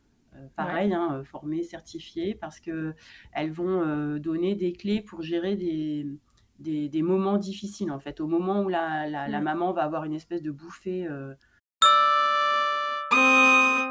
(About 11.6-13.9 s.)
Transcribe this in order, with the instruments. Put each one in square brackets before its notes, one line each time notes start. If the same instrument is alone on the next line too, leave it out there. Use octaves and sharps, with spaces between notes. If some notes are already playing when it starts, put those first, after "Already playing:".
[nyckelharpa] D5 [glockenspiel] E6
[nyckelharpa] C4 D#6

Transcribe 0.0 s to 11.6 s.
pareil, hein, formés, certifiés, parce qu'elles vont donner des clés pour gérer des, des, moments difficiles en fait. Au moment où la, la, mm. maman va avoir une espèce de bouffée euh,